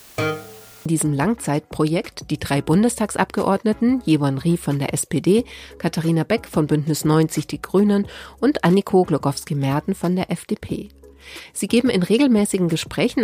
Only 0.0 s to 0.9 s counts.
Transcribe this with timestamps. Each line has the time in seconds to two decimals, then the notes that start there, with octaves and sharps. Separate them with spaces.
0.18 D#3